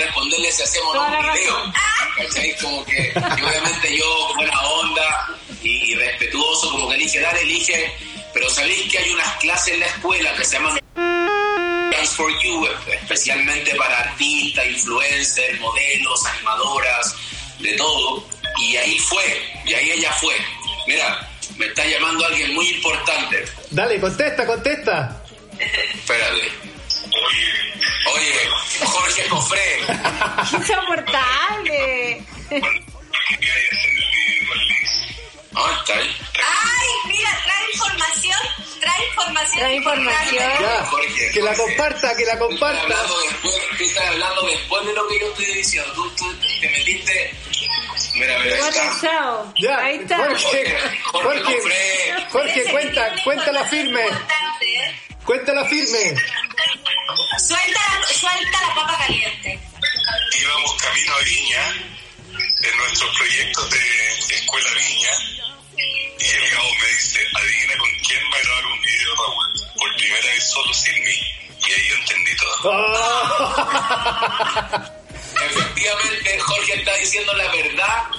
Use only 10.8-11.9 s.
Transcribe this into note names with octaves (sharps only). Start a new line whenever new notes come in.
F4
G#4
F4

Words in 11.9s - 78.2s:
Dance for You, especialmente para artistas, influencers, modelos, animadoras, de todo. Y ahí fue, y ahí ella fue. Mira, me está llamando alguien muy importante. Dale, contesta, contesta. Espérate. Oye, Jorge Cofré. Insoportable. Ah, está ahí. Ay, mira, trae información, trae información. Trae información. Ya, Jorge, que la comparta, que la Tú estás comparta. hablando después, tú estás hablando después de lo que yo estoy diciendo. Tú, tú te metiste. Mira, mira, ahí está. Ya, Ahí está. Jorge, Jorge, Jorge. Jorge, cuenta, cuéntala firme, cuéntala firme. Suelta, suelta la papa caliente. íbamos camino a Viña en nuestros proyectos de Escuela Viña y el Gabo me dice, adivina con quién va a grabar un video Raúl, por primera vez solo sin mí. Y ahí yo entendí todo. Efectivamente, Jorge está diciendo la verdad.